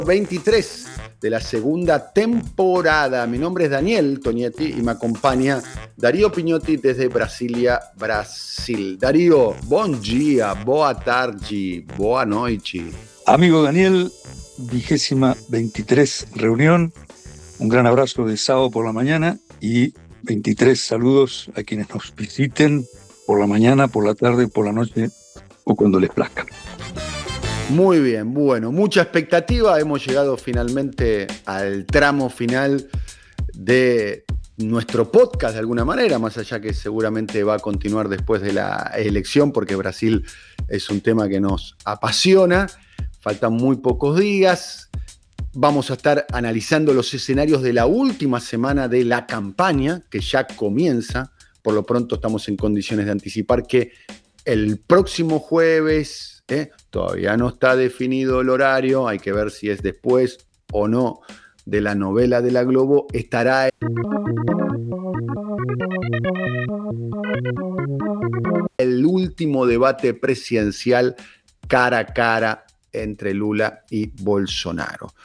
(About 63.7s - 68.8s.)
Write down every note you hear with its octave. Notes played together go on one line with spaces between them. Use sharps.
A#2 D#4
F4
G#3
C#4
A#2 D#4
D#4
F3 G#3 D#4
C#4
A#2
F#3
A#2 D#4
C#4
G#3
B2 F#4
G#4
F#3 A#4
D#5
A#2 F5
D#5
F#3 C#5
D#5
B2
G#3
A#2
G#3
B4
B2 C#5
B4
F#3 C#4
C#3 F4
G#3 D#4
A#2 F4
F#4
F3 G#3 F#4
F4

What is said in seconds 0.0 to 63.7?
23 de la segunda temporada. Mi nombre es Daniel Tonietti y me acompaña Darío Piñotti desde Brasilia, Brasil. Darío, bom dia, boa tarde, boa noite. Amigo Daniel, vigésima 23 reunión. Un gran abrazo de sábado por la mañana y 23 saludos a quienes nos visiten por la mañana, por la tarde, por la noche o cuando les plazca. Muy bien, bueno, mucha expectativa. Hemos llegado finalmente al tramo final de nuestro podcast de alguna manera, más allá que seguramente va a continuar después de la elección, porque Brasil es un tema que nos apasiona. Faltan muy pocos días. Vamos a estar analizando los escenarios de la última semana de la campaña, que ya comienza. Por lo pronto estamos en condiciones de anticipar que el próximo jueves, ¿eh? todavía no está definido el horario, hay que ver si es después o no de la novela de la Globo, estará